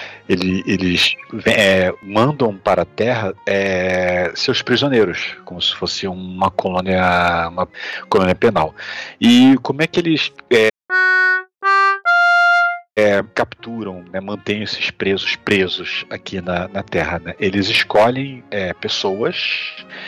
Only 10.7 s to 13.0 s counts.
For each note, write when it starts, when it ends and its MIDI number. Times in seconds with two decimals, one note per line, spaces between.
10.91 11.36 66
11.64 11.90 67
12.06 12.74 77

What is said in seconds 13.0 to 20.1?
capturam, né, mantêm esses presos presos aqui na, na Terra? né? Eles escolhem pessoas,